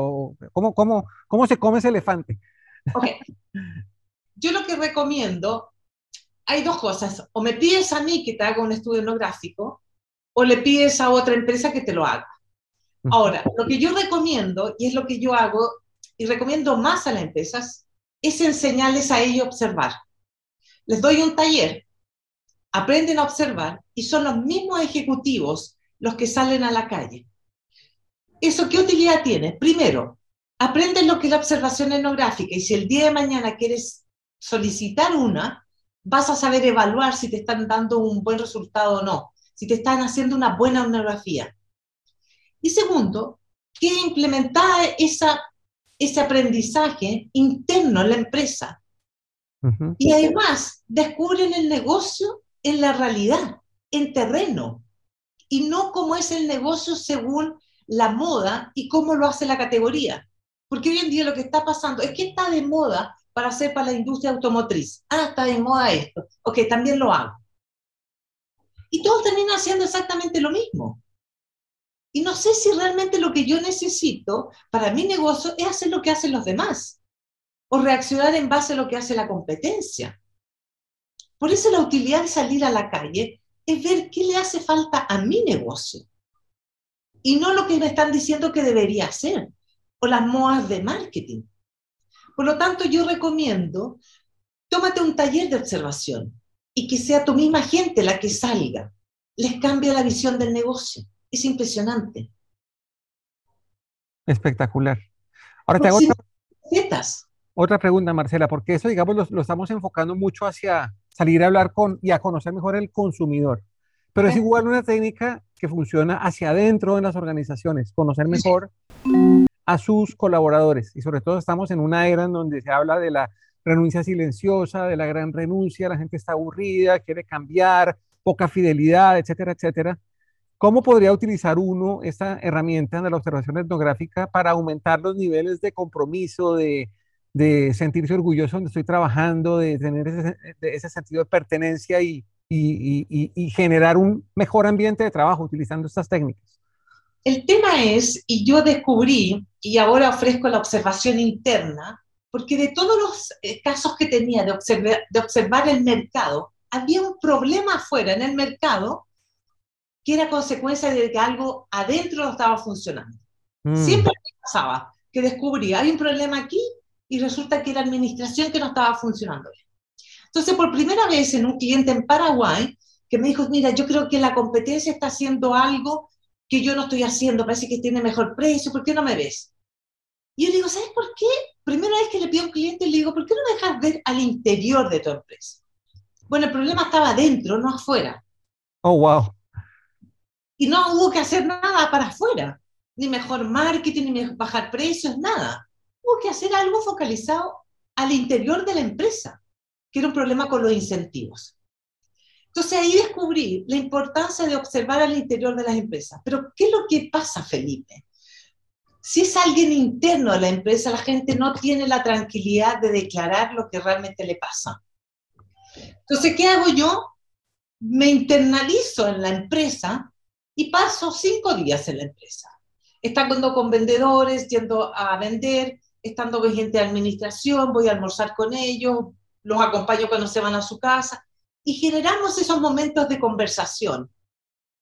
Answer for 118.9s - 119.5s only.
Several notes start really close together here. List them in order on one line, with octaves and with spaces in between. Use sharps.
C4 F#4 F#3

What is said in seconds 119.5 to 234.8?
a sus colaboradores. Y sobre todo estamos en una era en donde se habla de la renuncia silenciosa, de la gran renuncia, la gente está aburrida, quiere cambiar, poca fidelidad, etcétera, etcétera. ¿Cómo podría utilizar uno esta herramienta de la observación etnográfica para aumentar los niveles de compromiso, de, de sentirse orgulloso donde estoy trabajando, de tener ese, de ese sentido de pertenencia y, y, y, y, generar un mejor ambiente de trabajo utilizando estas técnicas? El tema es, y yo descubrí, y ahora ofrezco la observación interna, porque de todos los eh, casos que tenía de observar, de observar el mercado, había un problema afuera en el mercado que era consecuencia de que algo adentro no estaba funcionando. Mm. Siempre pasaba que descubría, hay un problema aquí y resulta que era administración que no estaba funcionando bien. Entonces, por primera vez en un cliente en Paraguay, que me dijo, mira, yo creo que la competencia está haciendo algo que yo no estoy haciendo, parece que tiene mejor precio, ¿por qué no me ves? Y yo le digo, ¿sabes por qué? Primera vez que le pido a un cliente, le digo, ¿por qué no me dejas ver al interior de tu empresa? Bueno, el problema estaba adentro, no afuera. Oh, wow. Y no hubo que hacer nada para afuera, ni mejor marketing, ni bajar precios, nada. Hubo que hacer algo focalizado al interior de la empresa, que era un problema con los incentivos. Entonces ahí descubrí la importancia de observar al interior de las empresas. Pero ¿qué es lo que pasa, Felipe? Si es alguien interno a la empresa, la gente no tiene la tranquilidad de declarar lo que realmente le pasa. Entonces, ¿qué hago yo? Me internalizo en la empresa y paso cinco días en la empresa. Estando con vendedores, yendo a vender, estando con gente de administración, voy a almorzar con ellos, los acompaño cuando se van a su casa y generamos esos momentos de conversación.